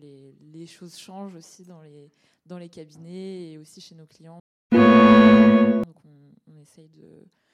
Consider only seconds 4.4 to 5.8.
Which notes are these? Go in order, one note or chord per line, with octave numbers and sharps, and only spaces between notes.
A2 A#3 B3 F4 C#5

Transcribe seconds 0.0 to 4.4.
les, les, choses changent aussi dans les, dans les cabinets et aussi chez nos clients.